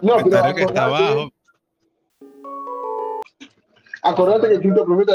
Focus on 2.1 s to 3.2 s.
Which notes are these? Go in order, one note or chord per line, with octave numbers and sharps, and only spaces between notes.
C#4 G#4
C#5 C#6
B4 B5
A4 A5
G#4 G#5